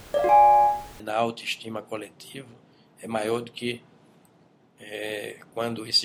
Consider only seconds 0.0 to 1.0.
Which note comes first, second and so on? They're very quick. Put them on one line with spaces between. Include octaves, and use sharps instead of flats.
D5 F5 F#4 G#5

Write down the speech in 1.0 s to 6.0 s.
na autoestima coletiva, é maior do que é, quando esse